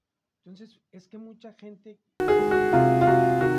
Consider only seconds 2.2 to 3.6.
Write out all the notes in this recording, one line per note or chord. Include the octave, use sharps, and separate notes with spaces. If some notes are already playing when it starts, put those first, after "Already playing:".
Already playing: D#3 F#4
G#4
G#3
F#4
C3 F4
F4
C3 F#4
D#3 F#4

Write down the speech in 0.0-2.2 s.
Entonces, es que mucha gente